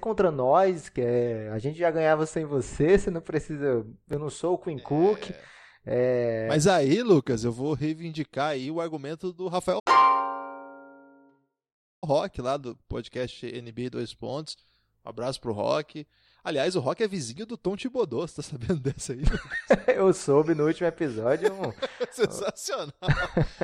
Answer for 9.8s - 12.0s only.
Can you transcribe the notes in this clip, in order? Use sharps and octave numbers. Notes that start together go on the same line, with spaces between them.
C#3 G4 A#4 C6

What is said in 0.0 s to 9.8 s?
contra nós, que é, a gente já ganhava sem você, você não precisa, eu não sou o Queen Cook. É... Mas aí, Lucas, eu vou reivindicar aí o argumento do Rafael